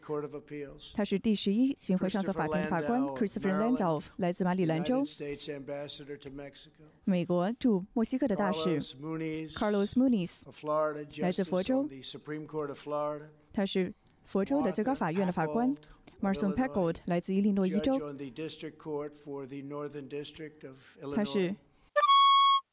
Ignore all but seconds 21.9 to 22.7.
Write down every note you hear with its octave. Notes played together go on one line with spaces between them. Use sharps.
D5
D6
C#6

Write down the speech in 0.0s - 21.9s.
他是第十一巡回上诉法庭法官。Christopher Landolf 来自马里兰州，美国驻墨西哥的大使。Carlos Muniz 来自佛州，他是佛州的最高法院的法官。Marson Peckold 来自伊利诺伊州，他是